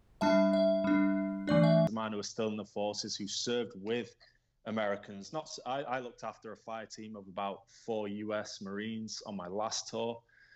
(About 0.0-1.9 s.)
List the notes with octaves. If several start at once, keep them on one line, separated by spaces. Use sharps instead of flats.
G3 D4 E5 A5
E5
G3 D4
E3 A3 D4 D5
E5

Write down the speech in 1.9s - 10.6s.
of mine who are still in the forces who served with Americans. Not, I, I looked after a fire team of about four U.S. Marines on my last tour,